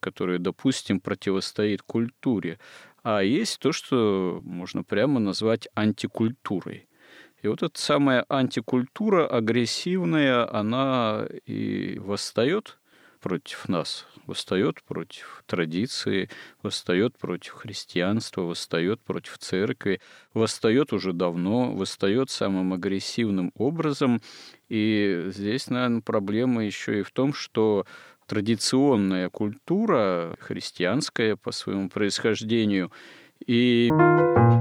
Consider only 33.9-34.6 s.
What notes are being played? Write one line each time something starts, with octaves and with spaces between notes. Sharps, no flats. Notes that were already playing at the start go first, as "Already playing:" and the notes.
Already playing: D#3
F4
B4
A#2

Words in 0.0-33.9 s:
которое, допустим, противостоит культуре, а есть то, что можно прямо назвать антикультурой. И вот эта самая антикультура агрессивная, она и восстает против нас, восстает против традиции, восстает против христианства, восстает против церкви, восстает уже давно, восстает самым агрессивным образом. И здесь, наверное, проблема еще и в том, что традиционная культура, христианская по своему происхождению, и